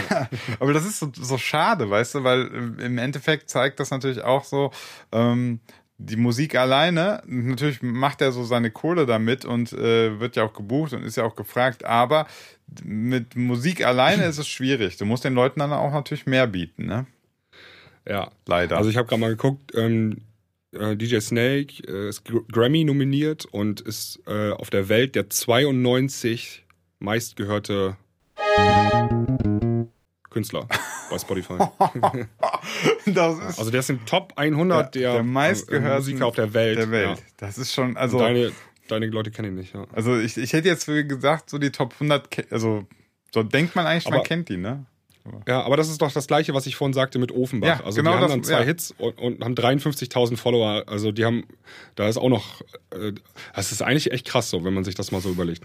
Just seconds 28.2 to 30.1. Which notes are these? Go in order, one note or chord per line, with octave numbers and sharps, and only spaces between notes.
G#4 D#5 G#5
G2
A#2
G#2
A#2
A#2
C3
A#2
G#2
A#2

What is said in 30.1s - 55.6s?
Künstler bei Spotify. also der ist im Top 100 der, der meistgehörten äh, Musiker auf der Welt. der Welt. Ja. Das ist schon, also. Deine, deine Leute kennen ihn nicht, ja. Also ich, ich hätte jetzt gesagt, so die Top 100, ke- also so denkt man eigentlich, man Aber- kennt die, ne? Ja, aber das ist doch das Gleiche, was ich vorhin sagte mit Ofenbach. Ja, also genau die haben das- dann zwei ja. Hits und, und haben 53.000 Follower. Also die haben, da ist auch noch, äh, das ist eigentlich echt krass so, wenn man sich das mal so überlegt.